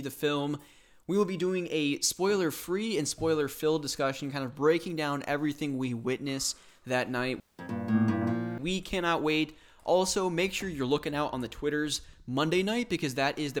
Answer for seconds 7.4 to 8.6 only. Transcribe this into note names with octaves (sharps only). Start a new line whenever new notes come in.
F2
G2 A#2
A2
A#2
G2
A#2
F3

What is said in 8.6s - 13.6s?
We cannot wait. Also, make sure you're looking out on the Twitters Monday night because that is the